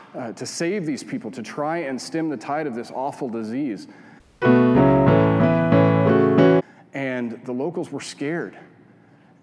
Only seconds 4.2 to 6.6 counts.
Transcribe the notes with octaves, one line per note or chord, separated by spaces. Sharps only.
B2 A3 F#4 B4
C#2 C#3 F#3 C#4 E4
A2 E3 C#4 A4
E3 B3 E4 B4
A2 E3 C#4
C#3 A3 F#4
E3 C#4 F#4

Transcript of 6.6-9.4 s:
And the locals were scared